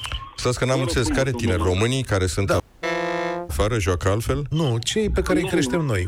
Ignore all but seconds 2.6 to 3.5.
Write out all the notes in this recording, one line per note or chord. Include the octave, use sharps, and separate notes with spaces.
E3 F3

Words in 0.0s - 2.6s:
Stați că n-am înțeles care tineri, românii care sunt da.